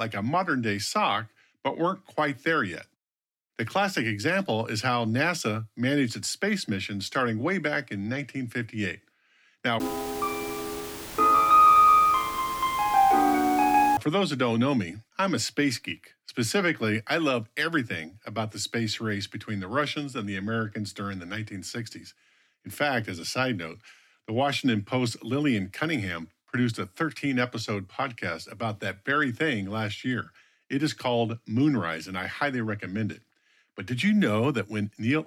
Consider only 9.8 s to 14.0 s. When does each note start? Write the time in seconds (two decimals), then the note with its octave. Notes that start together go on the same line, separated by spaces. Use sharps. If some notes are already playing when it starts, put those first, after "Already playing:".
Already playing: C4 E4 G#4
10.22 D6
11.18 C#4 E4 A4 D#6
11.34 D6
11.51 D#6
11.66 D6
11.76 D#6
11.88 D6
12.14 C6
12.38 C6
12.62 C6
12.79 G#5
12.94 G5
13.11 A#3 D4 F#4 A4 F#5
13.35 F#5
13.59 G#5
13.74 G#5